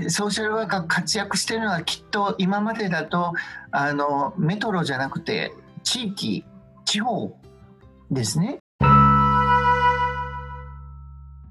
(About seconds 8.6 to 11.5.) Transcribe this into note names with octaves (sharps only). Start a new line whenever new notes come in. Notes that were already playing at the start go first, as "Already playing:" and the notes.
C#2 B4 A#5 E6